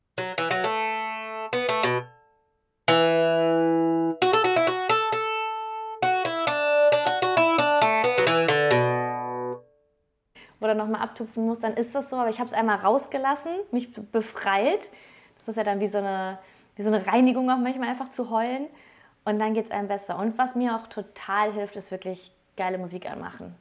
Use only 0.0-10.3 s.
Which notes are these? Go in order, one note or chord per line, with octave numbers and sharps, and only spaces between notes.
F#3
E3
F#3
A3
B3
A3
B2
E3
F#4
A4
F#4
E4
F#4
A4
A4
F#4
E4
D4
D4
F#4
F#4
E4
D4
A3
B3
F#3
E3
D3
B2